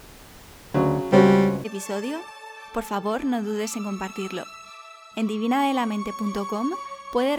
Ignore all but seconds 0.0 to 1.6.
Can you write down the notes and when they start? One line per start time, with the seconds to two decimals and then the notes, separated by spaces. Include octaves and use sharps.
0.74 D2 C#3 F#3
1.12 C#2 G3 C4 C#4 F#4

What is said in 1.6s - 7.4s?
episodio, por favor no dudes en compartirlo. En divinadelamente.com puedes